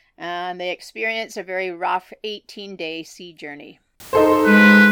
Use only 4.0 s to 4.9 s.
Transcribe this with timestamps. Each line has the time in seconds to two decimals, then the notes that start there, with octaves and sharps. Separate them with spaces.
4.13 D#4 A4 C5
4.46 G#3 B4